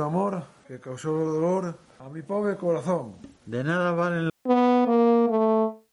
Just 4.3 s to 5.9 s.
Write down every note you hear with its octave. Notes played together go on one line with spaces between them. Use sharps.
B3
A#3
A3